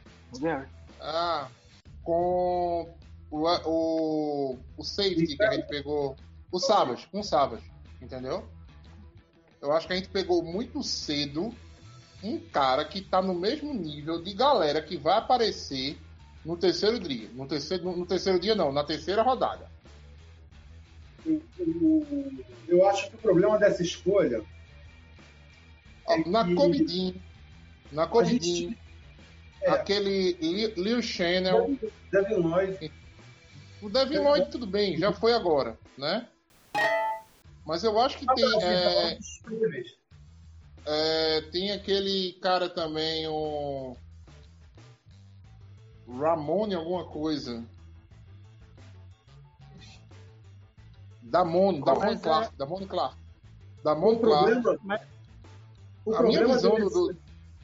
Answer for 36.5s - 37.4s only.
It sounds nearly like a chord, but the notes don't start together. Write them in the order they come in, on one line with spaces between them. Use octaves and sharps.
G#5 D#5 A5 E5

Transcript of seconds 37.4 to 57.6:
Mas eu acho que tá tem, é, assim, disponíveis. é, tem aquele cara também, o Ramone alguma coisa. Damon, Damon é- Clark, Damon Clark. Damon O Clark. problema, Mas- o a minha visão do, do-